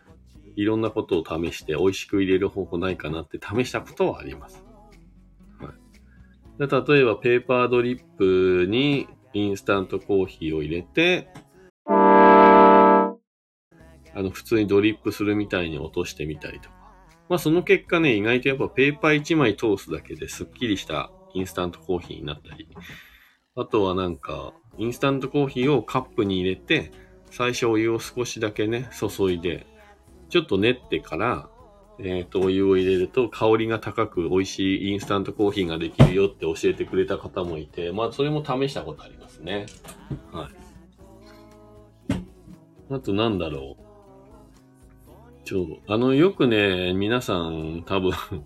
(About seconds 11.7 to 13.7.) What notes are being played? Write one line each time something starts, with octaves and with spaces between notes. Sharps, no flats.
G3 A#3 D4 E4